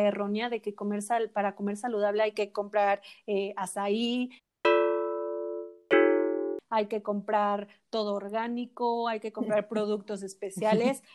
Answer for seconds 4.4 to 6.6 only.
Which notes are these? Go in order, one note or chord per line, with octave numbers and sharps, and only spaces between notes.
F4 A4 D5 B5 E6
D#4 F4 G4 A4 C#5